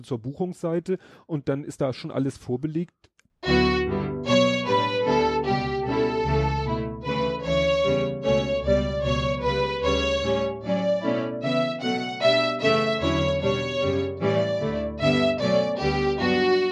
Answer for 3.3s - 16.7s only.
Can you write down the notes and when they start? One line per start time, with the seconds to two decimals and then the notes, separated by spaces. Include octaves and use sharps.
3.46 D2 D3 F#3 B3 E4 F#4
3.86 G2 D3 G3 B3 E4
4.26 B2 F#3 B3 C#5
4.66 A2 G3 D4 B4
5.06 D2 D3 G3 B3 E4 A4
5.45 C#2 B2 G3 G4
5.86 B2 G3 C#4 E4 A4
6.25 C#2 C#3 E3 A3
6.65 B2 A3 E4
7.04 D2 C#3 E3 A3 B4
7.44 D2 C#3 E3 C#5
7.84 E2 C#3 G3
8.24 C#2 B2 A3 C#4 C#5
8.64 C#2 B2 G3 D5
9.04 C#2 B2 F#3 C#5
9.43 C#2 C#3 G3 B4
9.83 D2 C#3 G3 C#5
10.23 A2 G3 C#4
10.63 A2 F#3 C#4 D5
11.02 B2 A3 C#4 E4
11.43 C#3 E3 B3 E5
11.82 B2 F#3 A3 F#5
12.23 B2 G3 D4 E5
12.62 F#2 C#3 E3 A3 E5
13.02 E2 D3 F#3 C#4 E4 C#5
13.41 B2 G3 D4 C#5
13.82 F#2 C#3 G3
14.21 A2 E3 G3 C#4 D5
14.61 D2 D3 A3 E4
15.01 G2 D3 G3 B3 E5
15.40 B2 F#3 A3 C#4 D5
15.80 D2 D3 G3 B3 G4
16.20 G2 F#3 B3 D4 F#4